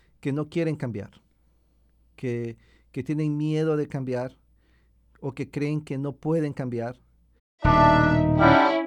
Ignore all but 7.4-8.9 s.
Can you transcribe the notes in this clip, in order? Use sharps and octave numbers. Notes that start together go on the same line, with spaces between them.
D#1 B2 D4 D#4 E5
D3 G3 C#4 E4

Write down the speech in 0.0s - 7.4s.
que no quieren cambiar, que, que tienen miedo de cambiar o que creen que no pueden cambiar,